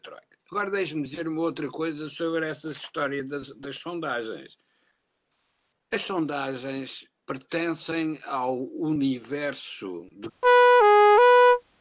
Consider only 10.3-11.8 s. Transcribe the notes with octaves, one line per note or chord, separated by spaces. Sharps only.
B4
G#4
B4